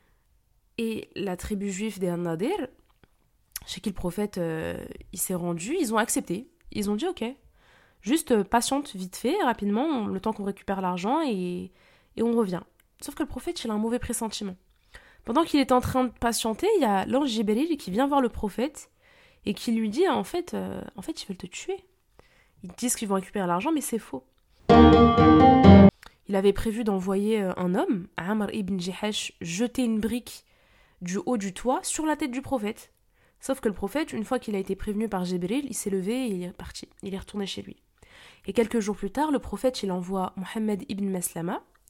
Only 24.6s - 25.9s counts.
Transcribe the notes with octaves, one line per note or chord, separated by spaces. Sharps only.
D#2 D#3 A#3
A#3
D#2 D#3 A#3
C4
F2 C3 F3 G3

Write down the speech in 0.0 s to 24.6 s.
Et la tribu juive des An-Nadir, chez qui le prophète euh, il s'est rendu, ils ont accepté. Ils ont dit ok, juste euh, patiente vite fait, rapidement, le temps qu'on récupère l'argent et, et on revient. Sauf que le prophète, il a un mauvais pressentiment. Pendant qu'il est en train de patienter, il y a l'ange Jibril qui vient voir le prophète et qui lui dit en fait, euh, en fait, ils veulent te tuer. Ils disent qu'ils vont récupérer l'argent, mais c'est faux.